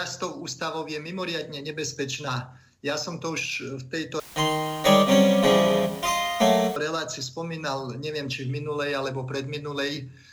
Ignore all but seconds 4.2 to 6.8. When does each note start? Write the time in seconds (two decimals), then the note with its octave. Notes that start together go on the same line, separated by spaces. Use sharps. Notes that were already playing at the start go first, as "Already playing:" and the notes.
4.36 D#3 C6
4.84 D#3 G3 G#3 C#5 D5
5.07 C3 F#3 G3 C#4
5.43 E2 C#3 E3 F3 G3
6.03 F4 D#5 C6
6.40 F#3 A3 A#3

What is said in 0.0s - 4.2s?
s tou ústavou je mimoriadne nebezpečná ja som to už v tejto